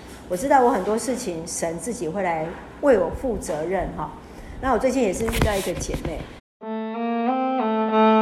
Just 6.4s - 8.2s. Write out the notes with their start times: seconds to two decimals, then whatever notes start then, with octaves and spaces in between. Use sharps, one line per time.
6.63 A3
6.95 A#3
7.28 C4
7.60 A3
7.91 A3